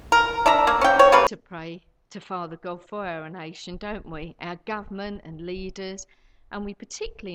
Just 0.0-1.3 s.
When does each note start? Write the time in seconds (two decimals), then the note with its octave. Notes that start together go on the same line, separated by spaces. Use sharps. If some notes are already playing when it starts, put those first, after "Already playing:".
0.12 A#4
0.46 D4 E5 A#5
0.67 A#3
0.81 C#4 G5
0.99 C4 C#5
1.12 C#3 G3 A#3 B4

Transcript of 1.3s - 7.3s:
to pray to Father God for our nation, don't we? Our government and leaders. And we particularly